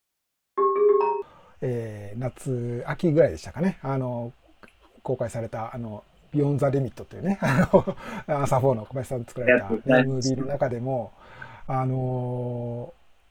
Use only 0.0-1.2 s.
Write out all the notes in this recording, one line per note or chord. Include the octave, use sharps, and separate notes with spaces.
G4
G#4
G4
A#5